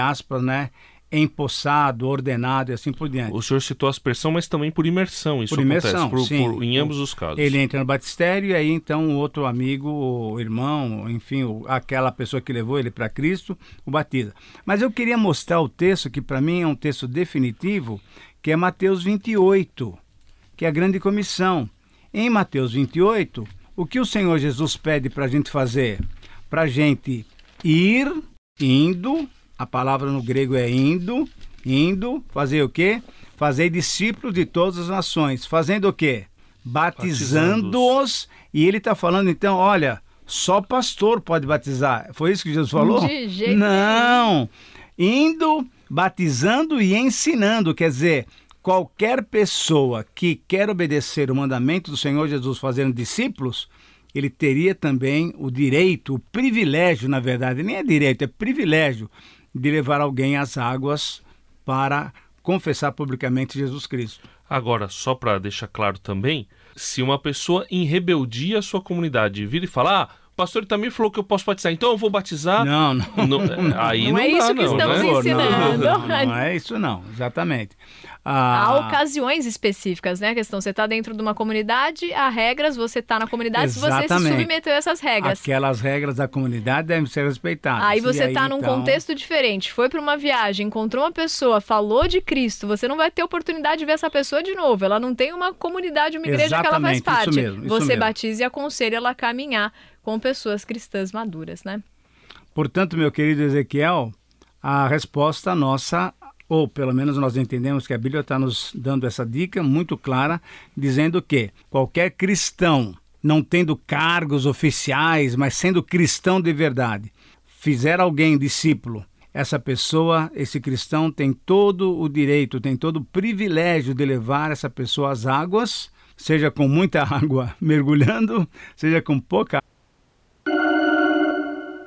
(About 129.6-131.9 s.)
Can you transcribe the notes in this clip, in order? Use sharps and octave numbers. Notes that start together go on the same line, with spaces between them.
D4 D#4 F#4 F5 F#6